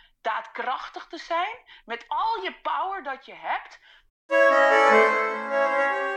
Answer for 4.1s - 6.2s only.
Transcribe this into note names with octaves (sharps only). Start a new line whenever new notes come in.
E4 C#5
C#4 D#5
A4 D5
B4
A3 C5
E4
C#4
E4 C#5
C5
C#4
C#5
G4